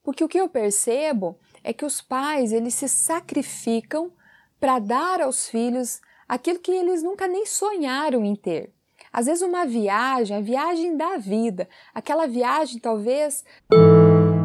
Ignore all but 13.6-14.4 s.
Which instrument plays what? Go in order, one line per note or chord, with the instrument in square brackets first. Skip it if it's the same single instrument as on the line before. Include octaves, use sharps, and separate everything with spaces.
[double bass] G#2 E3 [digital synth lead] A4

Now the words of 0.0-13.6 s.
Porque o que eu percebo é que os pais, eles se sacrificam para dar aos filhos aquilo que eles nunca nem sonharam em ter. Às vezes uma viagem, a viagem da vida, aquela viagem talvez